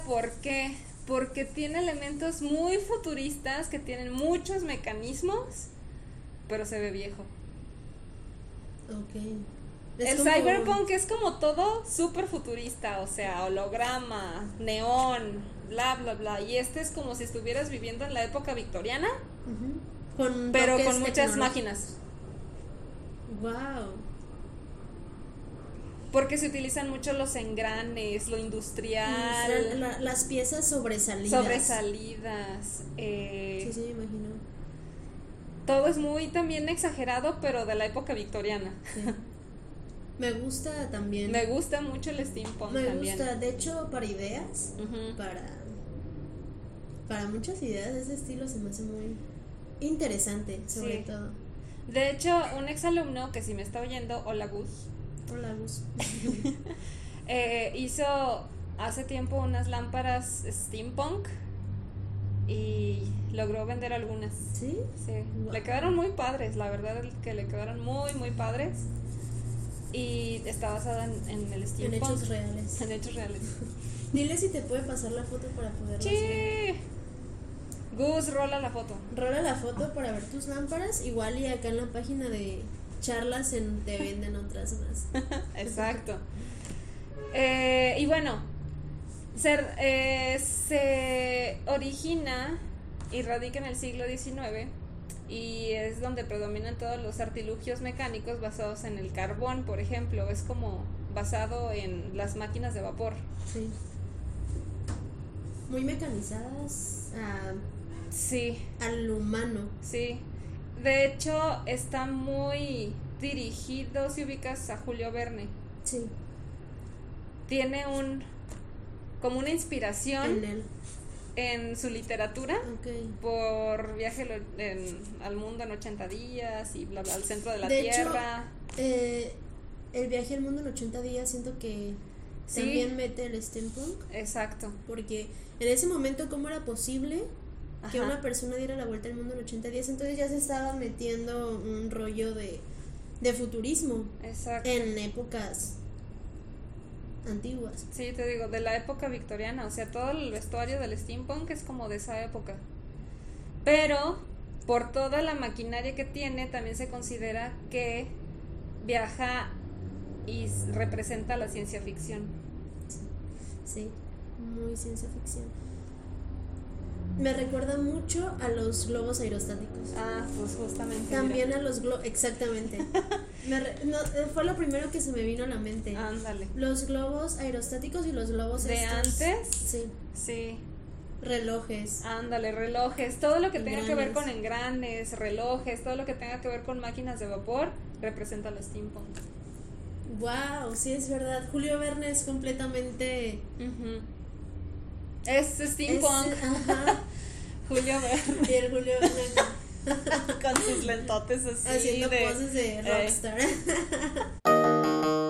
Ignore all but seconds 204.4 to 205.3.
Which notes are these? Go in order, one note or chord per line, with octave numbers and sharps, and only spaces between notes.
D#2 D#5
D#2
D#3
D#3